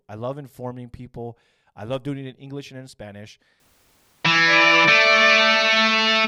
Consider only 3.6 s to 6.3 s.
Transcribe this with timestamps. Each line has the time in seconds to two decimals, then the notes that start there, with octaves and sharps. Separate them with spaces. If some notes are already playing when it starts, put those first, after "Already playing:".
4.26 E3
4.49 D5
4.88 A3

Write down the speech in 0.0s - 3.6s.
I love informing people. I love doing it in English and in Spanish.